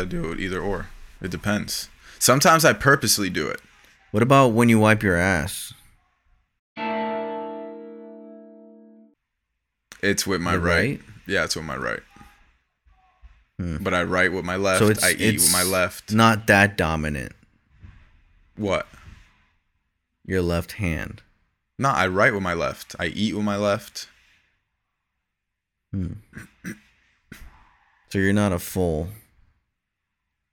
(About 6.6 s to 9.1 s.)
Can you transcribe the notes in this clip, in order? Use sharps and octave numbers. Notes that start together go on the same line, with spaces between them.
A3 D4 E4 A#4 E5 A5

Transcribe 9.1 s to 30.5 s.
It's with my right. right? Yeah, it's with my right. Hmm. But I write with my left. So it's I eat with my left. Not that dominant. What? Your left hand. No, I write with my left. I eat with my left. Hmm. So you're not a full.